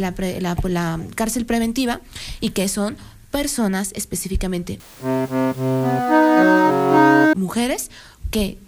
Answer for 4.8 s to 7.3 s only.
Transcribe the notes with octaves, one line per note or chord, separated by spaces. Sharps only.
C3
C3
C3
B3
D#4
F#3
C#3
D#4